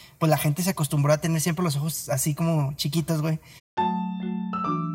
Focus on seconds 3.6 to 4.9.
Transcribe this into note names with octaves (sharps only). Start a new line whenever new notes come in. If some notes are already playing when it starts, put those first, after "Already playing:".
F#3 A3 F#4 A5
F#3 A3 F#4
E6
E3 D4 F#4 D6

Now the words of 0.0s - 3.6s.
pues la gente se acostumbró a tener siempre los ojos así como chiquitos, güey,